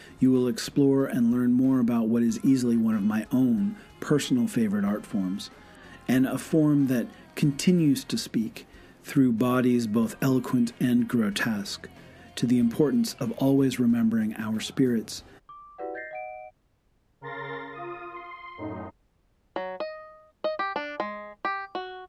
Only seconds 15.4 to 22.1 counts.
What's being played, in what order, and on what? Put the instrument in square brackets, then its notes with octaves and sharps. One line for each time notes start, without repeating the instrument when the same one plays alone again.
[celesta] D6
E4 F#4 G4 B4 D5 F#5
D#5 G6 A6 A#6 C7
D#5 F#5 D7
[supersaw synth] C#3 A#4 C6 A6 A#6
F4 D#6
C6
F#2 A2 D#4
[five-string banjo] F#3
D#5
D#5
G4
D4
G#3
G4
F#4